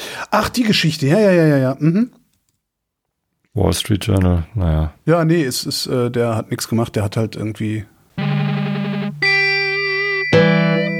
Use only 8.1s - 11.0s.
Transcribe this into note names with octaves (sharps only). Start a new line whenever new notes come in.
D3 G3 G#3
G4 B6 D7
E3 G3 D5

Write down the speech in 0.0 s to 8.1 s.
Ach, die Geschichte. Ja, ja, ja, ja, ja. Mhm. Wall Street Journal, naja. Ja, nee, es ist, äh, der hat nichts gemacht. Der hat halt irgendwie